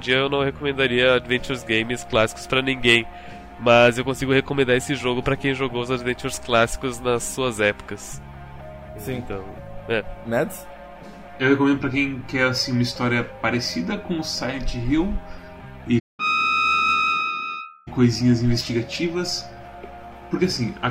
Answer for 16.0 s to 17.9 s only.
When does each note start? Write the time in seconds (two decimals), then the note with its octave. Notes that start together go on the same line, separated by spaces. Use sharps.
16.21 D#6 E6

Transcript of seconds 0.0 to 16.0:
dia eu não recomendaria adventures games clássicos pra ninguém. Mas eu consigo recomendar esse jogo pra quem jogou os adventures clássicos nas suas épocas. Sim. Então, é. Mads? Eu recomendo pra quem quer assim uma história parecida com o Silent Hill e